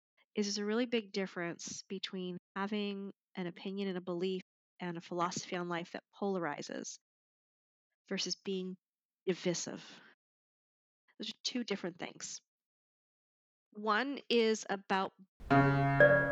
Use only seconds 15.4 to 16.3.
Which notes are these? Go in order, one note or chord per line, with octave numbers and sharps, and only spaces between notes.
C#3
D5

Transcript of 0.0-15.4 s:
is there's a really big difference between having an opinion and a belief and a philosophy on life that polarizes versus being divisive. Those are two different things. One is about